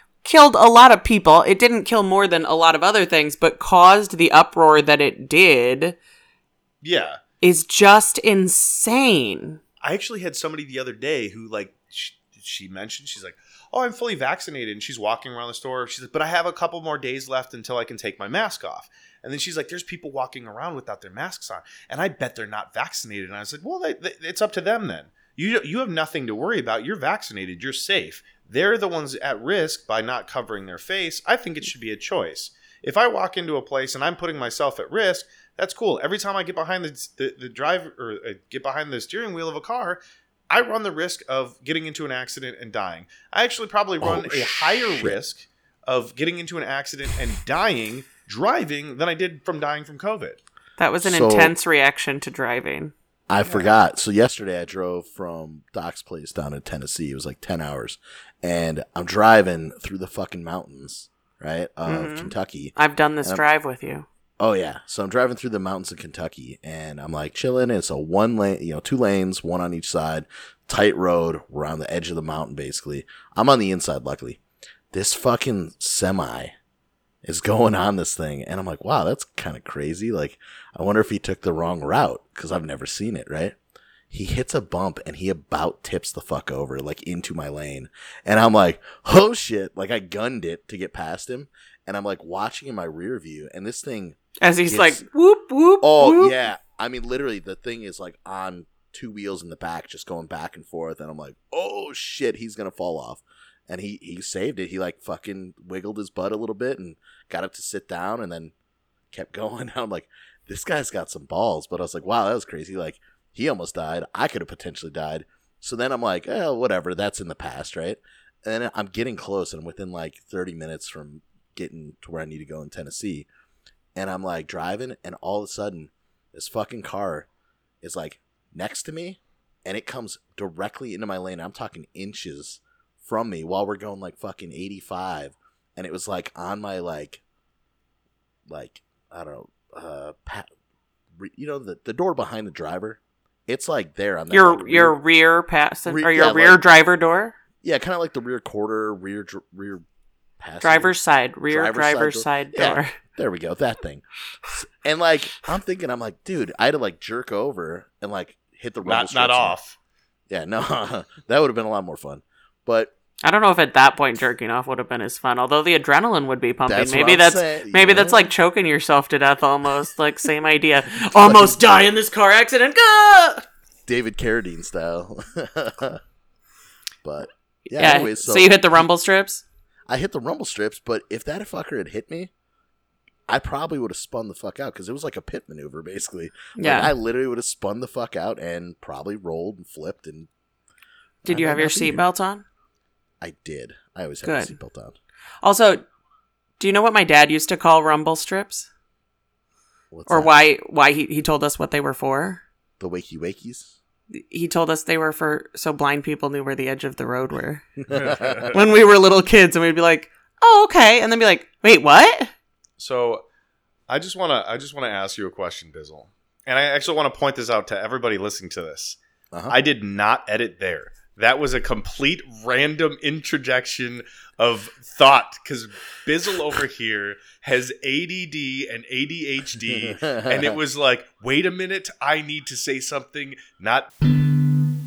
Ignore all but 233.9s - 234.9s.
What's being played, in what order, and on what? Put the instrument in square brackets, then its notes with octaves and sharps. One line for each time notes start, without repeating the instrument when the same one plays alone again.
[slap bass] D3 B3